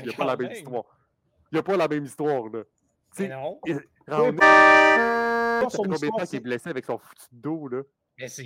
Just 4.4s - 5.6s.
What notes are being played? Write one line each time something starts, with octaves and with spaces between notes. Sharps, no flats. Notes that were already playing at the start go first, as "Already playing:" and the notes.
Already playing: D#4 G4 D5
A#3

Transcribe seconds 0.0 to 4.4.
Il n'y a pas la même histoire. Il n'y a pas la même histoire, là. Mais non. Raonic,